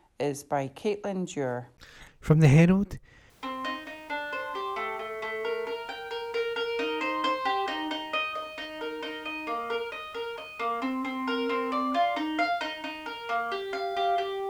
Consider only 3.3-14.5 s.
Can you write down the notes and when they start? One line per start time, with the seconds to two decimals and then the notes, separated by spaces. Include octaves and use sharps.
3.43 C4
3.65 D#4
3.87 D#4
4.10 D4
4.33 C5
4.55 G4
4.76 A3
4.99 A3
5.22 A3
5.45 A#4
5.67 A#4
5.89 G5
6.11 A#4
6.34 A#4
6.56 A#4
6.79 D#4
7.01 C5
7.24 C5
7.45 G4
7.68 D#4
7.91 D#4
8.13 D#5
8.35 D#5
8.58 D#4
8.81 A#4
9.03 D#4
9.25 D#5
9.47 A#3
9.70 A#4
9.92 D#5
10.14 A#4
10.38 D#5
10.59 A#3
10.82 C4
11.05 C4
11.28 A#4
11.49 C4
11.72 D5
11.94 F4
12.16 D#4
12.39 F5
12.61 D#4
12.84 D#4
13.06 A#4
13.29 A#3
13.52 G4
13.73 F5
13.97 G4
14.18 G4